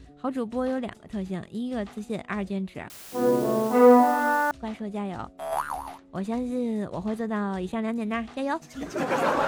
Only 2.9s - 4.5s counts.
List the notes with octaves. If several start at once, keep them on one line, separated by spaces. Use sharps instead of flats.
C#2 B2 B3
A3
B3
D4